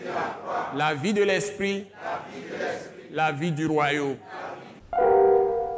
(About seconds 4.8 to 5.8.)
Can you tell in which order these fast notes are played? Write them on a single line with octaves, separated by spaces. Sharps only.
F5 F#5 B4 G4 A#4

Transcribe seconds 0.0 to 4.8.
la vie de l'esprit, la vie du royaume,